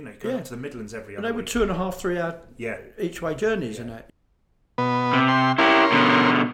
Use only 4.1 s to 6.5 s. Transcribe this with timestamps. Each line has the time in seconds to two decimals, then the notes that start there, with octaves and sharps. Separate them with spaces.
4.78 B2 B3
5.13 C3
5.28 G5 C6
5.58 C#4 E4 G4 A#4 C6
5.92 B2 D3